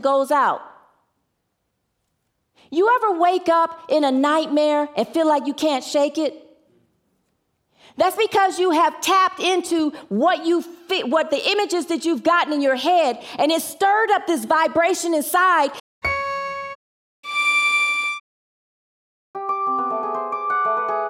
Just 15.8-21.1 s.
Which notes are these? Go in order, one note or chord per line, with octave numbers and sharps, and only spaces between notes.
C#5 C#7
D6 D7
G4
D6
C4
B3
A3
G#4
C5
D6
F#5
A3
B4
G#4